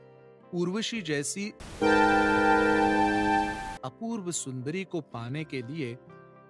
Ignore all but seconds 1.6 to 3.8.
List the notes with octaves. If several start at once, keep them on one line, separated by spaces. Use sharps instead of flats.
G#2 A#4 B4 G5 A5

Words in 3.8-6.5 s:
अपूर्व सुंदरी को पाने के लिए